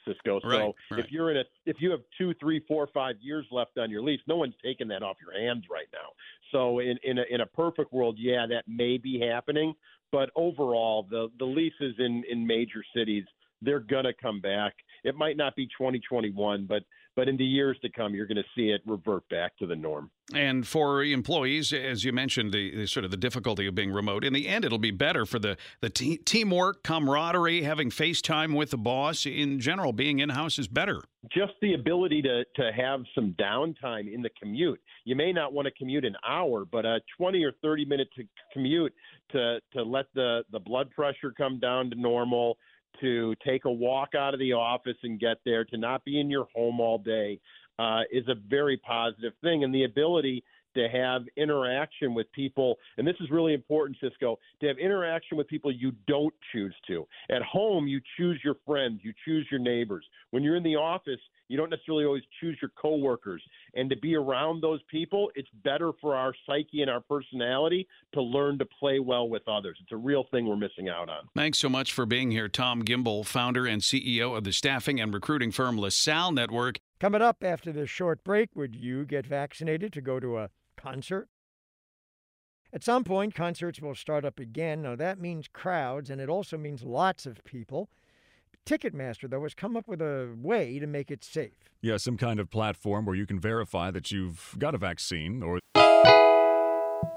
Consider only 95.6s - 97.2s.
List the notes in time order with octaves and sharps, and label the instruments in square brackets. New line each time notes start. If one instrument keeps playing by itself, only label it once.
[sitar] E4 [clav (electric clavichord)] G#4 D#5 F5
[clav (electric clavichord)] G#4 B4 F#5